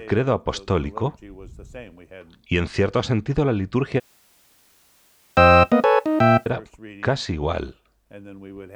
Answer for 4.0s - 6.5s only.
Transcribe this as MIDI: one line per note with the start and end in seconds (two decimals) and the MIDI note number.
5.37 5.63 41
5.37 5.63 72
5.37 5.63 75
5.37 5.63 79
5.37 5.63 88
5.72 5.80 58
5.72 5.80 59
5.72 5.80 75
5.84 5.99 69
5.84 5.99 71
5.84 5.99 73
5.84 5.99 80
6.06 6.19 63
6.20 6.37 46
6.20 6.37 76
6.20 6.37 79